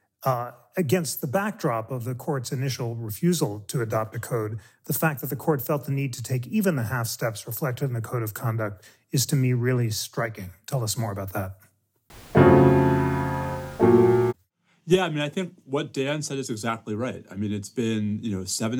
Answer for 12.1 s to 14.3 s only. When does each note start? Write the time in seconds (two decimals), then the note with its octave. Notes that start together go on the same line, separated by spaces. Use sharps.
12.35 F2 C#3 F#3 A3
13.80 A#2 F#3 A3